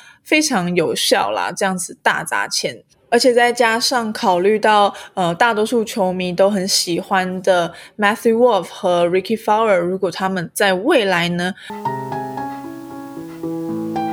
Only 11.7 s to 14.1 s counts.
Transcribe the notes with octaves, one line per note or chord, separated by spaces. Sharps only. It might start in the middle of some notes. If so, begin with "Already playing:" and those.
Already playing: G#3 A5
C3 A#5
C3 G#5
C#4 G#5
E4
C#4
E3
E3
A2
E3 G5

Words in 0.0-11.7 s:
非常有效啦。这样子大砸钱。而且再加上考虑到，呃，大多数球迷都很喜欢的 Matthew Wolf 和 Ricky Fowler，如果他们在未来呢，